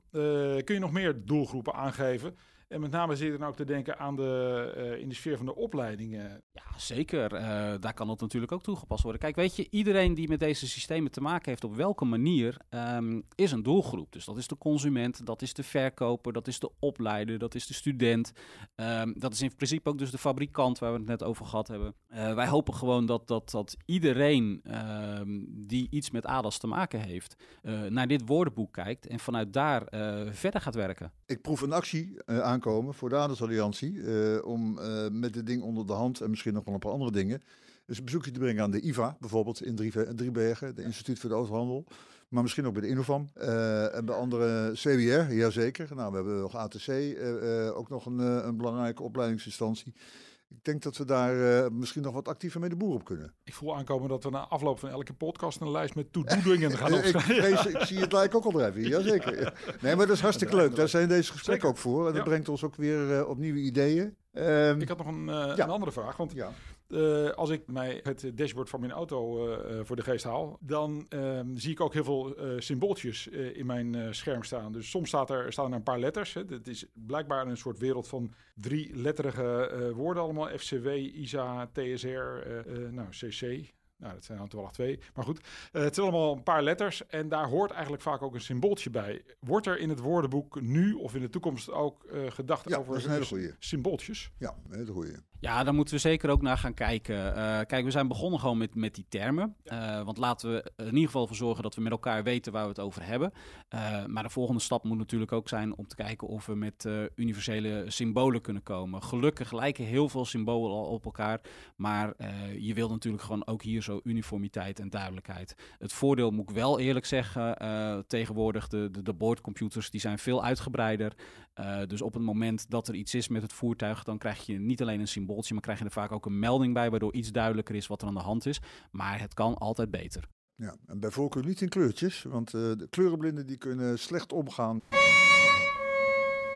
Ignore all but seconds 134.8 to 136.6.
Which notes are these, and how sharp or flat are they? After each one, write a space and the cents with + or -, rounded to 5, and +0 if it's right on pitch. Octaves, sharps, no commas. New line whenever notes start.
C#5 +20
C#5 -25